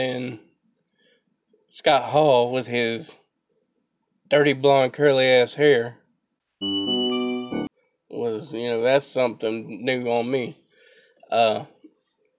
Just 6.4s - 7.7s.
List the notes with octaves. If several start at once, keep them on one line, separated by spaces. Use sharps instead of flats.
G2 F#7
B2
D6
D1 F#5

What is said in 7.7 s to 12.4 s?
was, you know, that's something new on me. Uh,